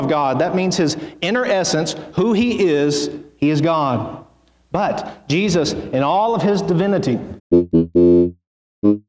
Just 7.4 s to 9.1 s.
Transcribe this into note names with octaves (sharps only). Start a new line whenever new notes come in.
F2
E2
F2
G#2